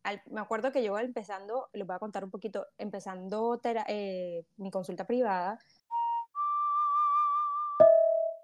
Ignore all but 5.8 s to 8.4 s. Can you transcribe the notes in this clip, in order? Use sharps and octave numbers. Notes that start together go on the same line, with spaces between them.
A#5
D6
D#5 E5